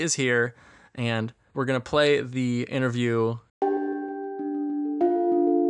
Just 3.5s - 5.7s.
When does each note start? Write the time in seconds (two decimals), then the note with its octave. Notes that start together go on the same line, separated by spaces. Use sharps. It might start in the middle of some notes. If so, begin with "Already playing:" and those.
3.62 D4 G4 G5
3.77 G4
3.92 G4
4.08 G4
4.24 G4
4.39 D4
4.55 D4
4.70 D4
4.85 A4
5.01 F4 F5
5.16 A4
5.32 D4
5.47 A4